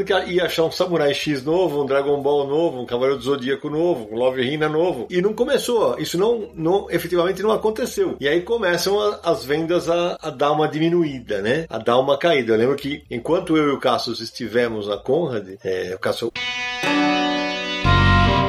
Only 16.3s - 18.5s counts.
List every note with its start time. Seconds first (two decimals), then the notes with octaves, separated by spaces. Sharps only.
16.36 B3
16.83 F#3 D4
17.85 F#1 A#3 E4 F4 D#5 F5
18.27 C3 G3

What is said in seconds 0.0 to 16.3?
que ia achar um Samurai X novo, um Dragon Ball novo, um Cavaleiro do Zodíaco novo, um Love Hina novo. E não começou, isso não, não efetivamente não aconteceu. E aí começam a, as vendas a, a dar uma diminuída, né? A dar uma caída. Eu lembro que em enquanto eu e o Cassius estivemos na Conrad, é, o Cassius